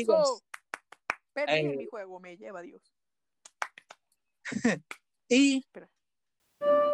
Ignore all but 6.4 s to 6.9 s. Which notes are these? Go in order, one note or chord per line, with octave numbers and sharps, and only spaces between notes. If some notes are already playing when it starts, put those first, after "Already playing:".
D5